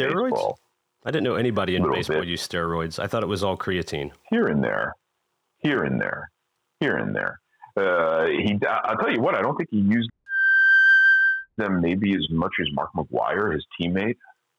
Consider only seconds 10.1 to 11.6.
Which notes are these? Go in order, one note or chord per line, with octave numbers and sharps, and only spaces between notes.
G6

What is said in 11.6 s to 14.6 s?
them maybe as much as Mark McGwire, his teammate,